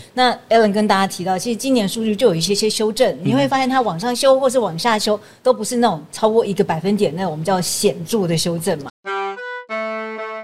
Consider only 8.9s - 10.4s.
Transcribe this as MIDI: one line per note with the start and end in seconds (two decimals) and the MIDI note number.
9.06 9.30 55
9.36 9.60 71
9.71 10.16 57
10.19 10.41 57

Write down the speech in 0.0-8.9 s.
那 Allen 跟大家提到，其实今年数据就有一些些修正，你会发现它往上修或是往下修，都不是那种超过一个百分点那我们叫显著的修正嘛。